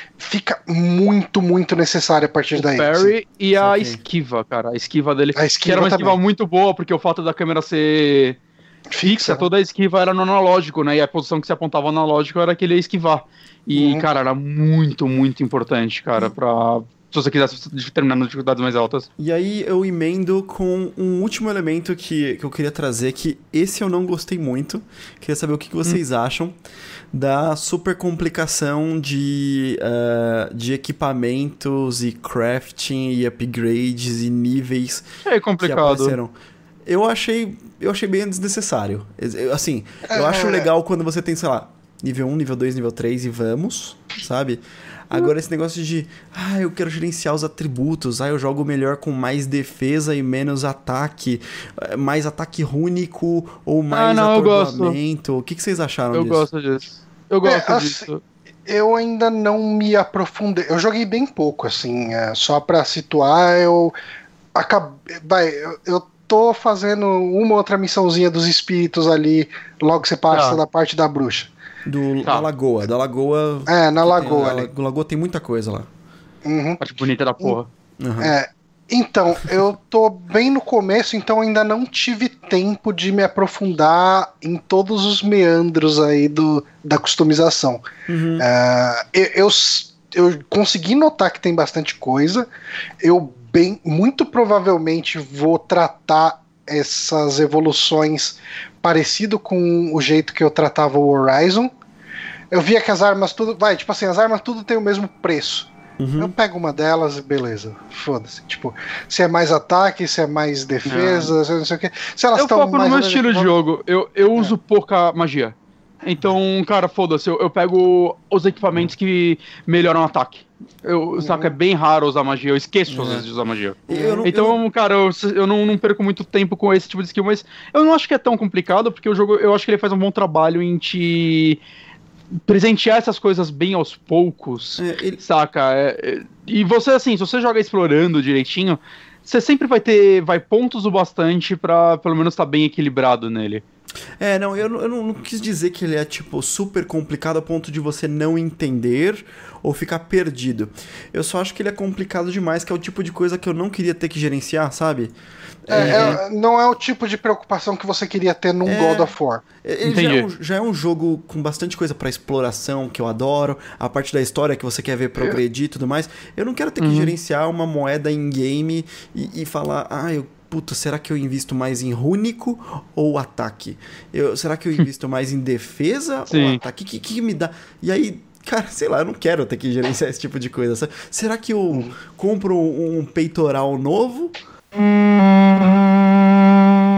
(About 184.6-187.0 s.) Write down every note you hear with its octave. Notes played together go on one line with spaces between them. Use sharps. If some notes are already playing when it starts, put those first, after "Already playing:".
G#3
G3
G3